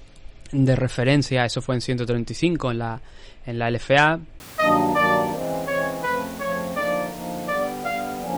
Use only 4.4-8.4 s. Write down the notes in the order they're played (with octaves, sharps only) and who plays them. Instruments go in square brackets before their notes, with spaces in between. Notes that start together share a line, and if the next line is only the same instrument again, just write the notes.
[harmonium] G2 D#3 F#3 A#3 D4 [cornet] D#5
[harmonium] G2 D#3 F#3 A#3 D4 [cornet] D5
[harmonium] C#3 E3 G#3 C4
[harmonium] C#3 E3 G#3 C4 [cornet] C#5
[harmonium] F2 C#3 F3 A3 C4 [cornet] B4
[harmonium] F2 C#3 F3 A3 C4 [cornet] C#5
[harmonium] D3 F3 A#3 D#4 [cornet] D5
[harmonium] D3 F3 A#3 D#4
[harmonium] D3 G3 B3 [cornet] D5
[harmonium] D3 G3 B3 [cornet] F5
[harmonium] D3 F3 A#3 C#4